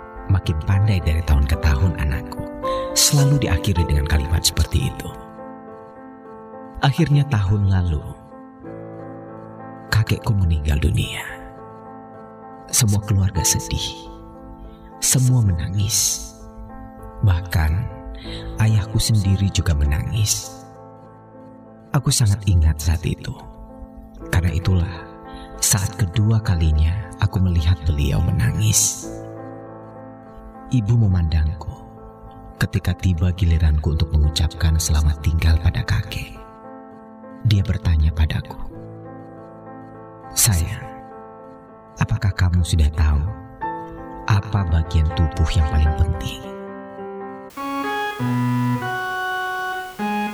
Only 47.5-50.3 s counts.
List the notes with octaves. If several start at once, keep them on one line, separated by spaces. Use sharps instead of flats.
C#4
G#4
B2
F#4
G#3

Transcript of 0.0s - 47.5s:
makin pandai dari tahun ke tahun anakku. Selalu diakhiri dengan kalimat seperti itu. Akhirnya tahun lalu kakekku meninggal dunia. Semua keluarga sedih. Semua menangis. Bahkan ayahku sendiri juga menangis. Aku sangat ingat saat itu. Karena itulah saat kedua kalinya aku melihat beliau menangis. Ibu memandangku ketika tiba giliranku untuk mengucapkan selamat tinggal pada kakek. Dia bertanya padaku, "Sayang, apakah kamu sudah tahu apa bagian tubuh yang paling penting?"